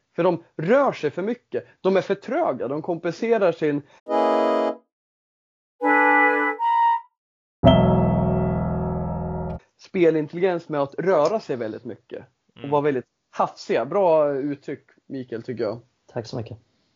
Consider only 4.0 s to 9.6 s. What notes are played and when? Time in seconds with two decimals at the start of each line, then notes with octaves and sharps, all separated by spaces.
4.09 A#3 C#4 E4 G#4 B4 D#5
5.82 D4 A4 B4 G#5
6.59 A#5 B5
7.63 E1 B1 F#3 E5 G7